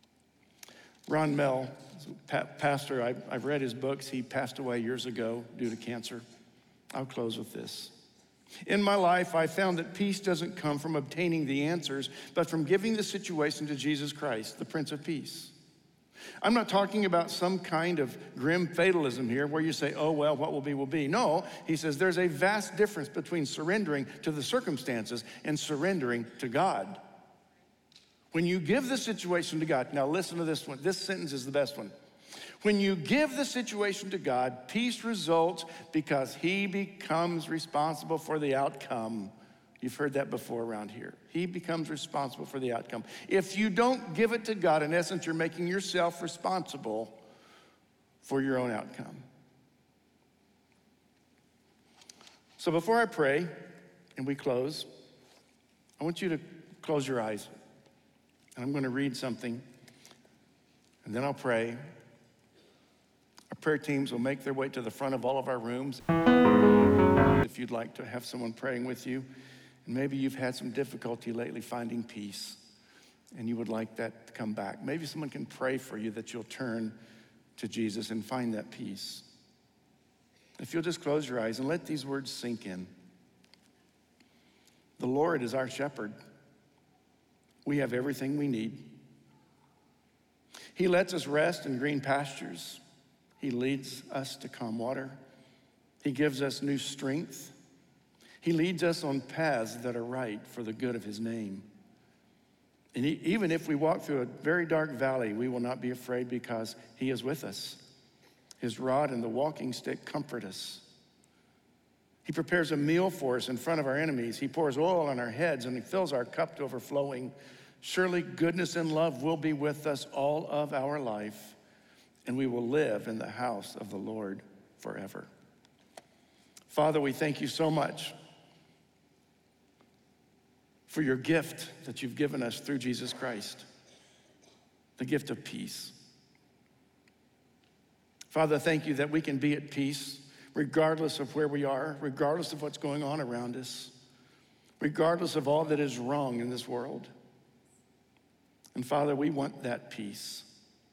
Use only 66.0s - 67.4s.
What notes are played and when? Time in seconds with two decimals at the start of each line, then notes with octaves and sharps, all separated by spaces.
66.09 E3
66.26 B3
66.45 G#2
66.62 G#3
66.81 F#2
66.98 F#3
67.17 G#1